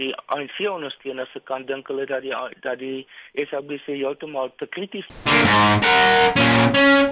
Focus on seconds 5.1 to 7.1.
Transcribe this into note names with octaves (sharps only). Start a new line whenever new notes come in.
D3 A#3
G#2
A#4 F#5
A#2 C#4
C#4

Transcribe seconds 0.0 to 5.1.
die ANC ondersteuners se kant dink hulle dat die dat die SABC heeltemal te krities